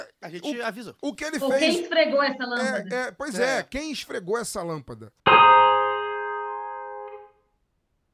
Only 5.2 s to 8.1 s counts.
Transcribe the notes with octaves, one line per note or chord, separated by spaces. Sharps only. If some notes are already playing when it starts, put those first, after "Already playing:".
G#4 C5 A#5 C6 D#6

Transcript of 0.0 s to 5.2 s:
A gente o, avisou. o que ele Ou fez. quem esfregou essa lâmpada? É, é, pois é. quem esfregou essa lâmpada?